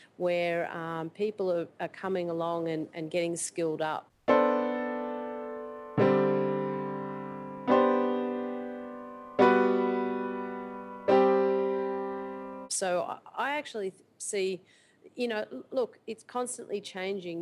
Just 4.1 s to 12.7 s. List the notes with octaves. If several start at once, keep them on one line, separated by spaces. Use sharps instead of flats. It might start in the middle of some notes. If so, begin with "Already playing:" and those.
B3 D4 A4 C5
D3 G3 C4
B3 D4 G4 C5
G3 B3 F#4 B4
G3 C4 G4